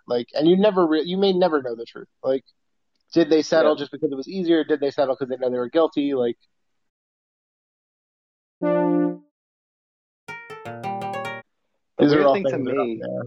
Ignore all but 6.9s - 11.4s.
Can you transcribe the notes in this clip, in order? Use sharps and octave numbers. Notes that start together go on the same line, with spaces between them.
F3 D4
A#4
A4
A#2
G3
G3
C#5
A#4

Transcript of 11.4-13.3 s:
the these weird thing to things that are up me.